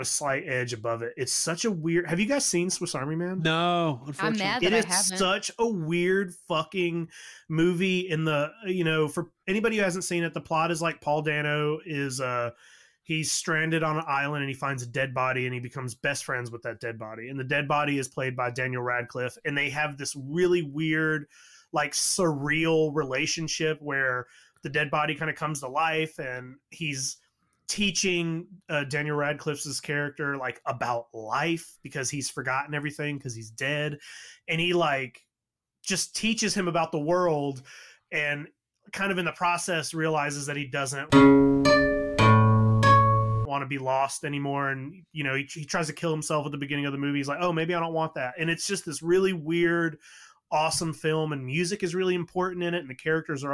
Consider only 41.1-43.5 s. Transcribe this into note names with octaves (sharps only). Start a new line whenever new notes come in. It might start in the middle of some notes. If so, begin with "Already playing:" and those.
C#3
D5
A2
C#5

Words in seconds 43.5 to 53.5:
want to be lost anymore, and you know he, he tries to kill himself at the beginning of the movie. He's like, oh, maybe I don't want that, and it's just this really weird. Awesome film and music is really important in it, and the characters are